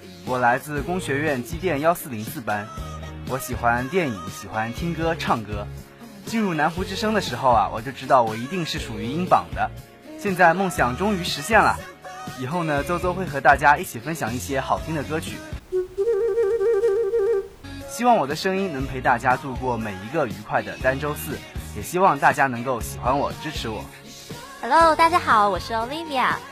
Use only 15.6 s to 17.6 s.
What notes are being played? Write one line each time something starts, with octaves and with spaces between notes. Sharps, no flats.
F#4
G4
A#4
G4
A#4
G4
A#4
G4
A#4
G4
A#4
G4
A#4
G4
A#4
G4
A#4
G4
A#4
G4